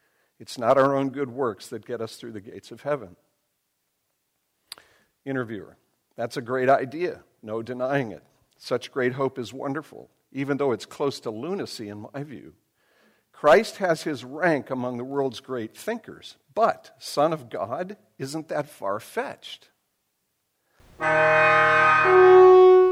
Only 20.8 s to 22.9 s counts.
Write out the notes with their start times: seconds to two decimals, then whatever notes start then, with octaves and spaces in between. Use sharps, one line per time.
21.01 A#2 D#3 D#4
22.06 F#4